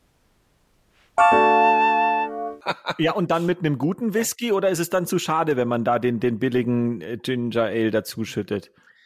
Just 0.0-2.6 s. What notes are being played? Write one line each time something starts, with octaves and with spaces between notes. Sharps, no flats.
F5 A5 C#6 D6 F6
A3 D4 F#4